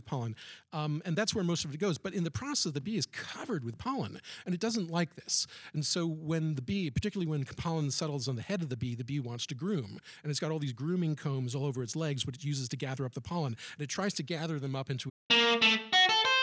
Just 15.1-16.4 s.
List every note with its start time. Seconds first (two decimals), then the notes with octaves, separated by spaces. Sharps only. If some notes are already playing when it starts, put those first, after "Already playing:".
15.31 A#3
15.62 A3
15.93 F#4
16.09 A4
16.25 C5